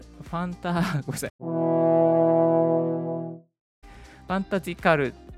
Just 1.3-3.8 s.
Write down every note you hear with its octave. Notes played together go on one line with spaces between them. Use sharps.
B2 E3